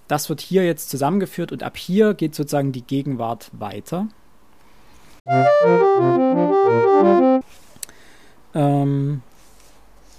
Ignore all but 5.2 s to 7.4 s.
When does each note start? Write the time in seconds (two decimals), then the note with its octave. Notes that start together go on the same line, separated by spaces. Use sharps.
5.28 C3 F5
5.45 D5
5.63 F3 A#4
5.80 G4
5.97 C3 F4
6.14 C4
6.32 F3 D4
6.49 G4
6.65 A#2 A#4
6.83 G4
6.93 D4
7.00 G3 F4
7.18 C4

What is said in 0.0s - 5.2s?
Das wird hier jetzt zusammengeführt und ab hier geht sozusagen die Gegenwart weiter.